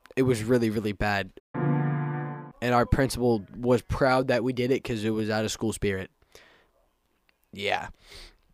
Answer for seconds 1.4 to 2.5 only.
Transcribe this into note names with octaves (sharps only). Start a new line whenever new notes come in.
B2 D3 F3 A#3 B3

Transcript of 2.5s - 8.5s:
And our principal was proud that we did it because it was out of school spirit. Yeah.